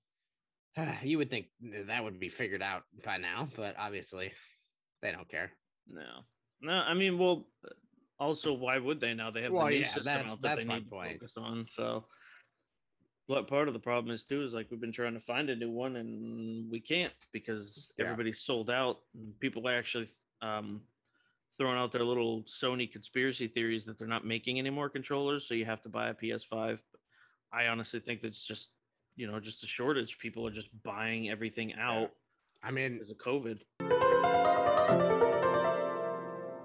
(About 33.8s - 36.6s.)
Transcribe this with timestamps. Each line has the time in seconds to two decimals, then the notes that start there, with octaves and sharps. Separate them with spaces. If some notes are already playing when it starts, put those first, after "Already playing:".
Already playing: C#3 F3 A4
33.91 B4
34.01 C5
34.12 B4
34.24 F5
34.34 F5
34.45 D#5
34.56 D#5
34.66 D5
34.77 D#5
34.88 C3 F3 E5
35.00 D5
35.10 A4
35.21 A#4
35.32 D5
35.43 C5
35.54 D5
35.64 E5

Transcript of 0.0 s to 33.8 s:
you would think that would be figured out by now but obviously they don't care No, no. I mean, well, also, why would they now? They have Well, the new yeah, system that's- out that that's they my need point. to focus on. So, what part of the problem is too is like we've been trying to find a new one and we can't because Yeah. everybody's sold out. And people are actually um, throwing out their little Sony conspiracy theories that they're not making any more controllers, so you have to buy a PS5. I honestly think that's just you know just a shortage. People are just buying everything out i mean because of COVID.